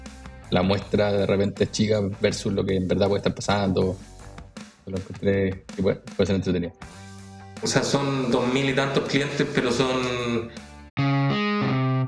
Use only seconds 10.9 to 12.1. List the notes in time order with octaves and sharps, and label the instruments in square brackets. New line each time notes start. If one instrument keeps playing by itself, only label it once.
[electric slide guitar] C#3
G#3
C3